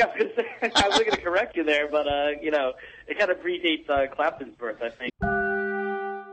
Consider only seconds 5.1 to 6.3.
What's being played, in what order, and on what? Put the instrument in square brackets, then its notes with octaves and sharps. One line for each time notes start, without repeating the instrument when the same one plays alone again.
[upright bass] G#3 [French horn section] G4 [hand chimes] F5 F#6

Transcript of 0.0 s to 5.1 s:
Yeah, I was gonna say, I was going to correct you there, but uh, you know, it kind of predates uh, Clapton's birth, I think.